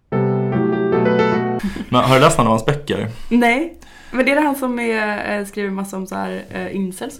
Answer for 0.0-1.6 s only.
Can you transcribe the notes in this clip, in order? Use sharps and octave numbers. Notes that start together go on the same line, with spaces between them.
C3 G3 B3 A4
A2 F#3 A3 G4
G4
B2 F#3 A3 A4
B4
A4
B2 A3 F#4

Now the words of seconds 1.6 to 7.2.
Men har du läst någon av hans böcker? Nej, men det är det han som är, eh, skriver massa om så här eh, incels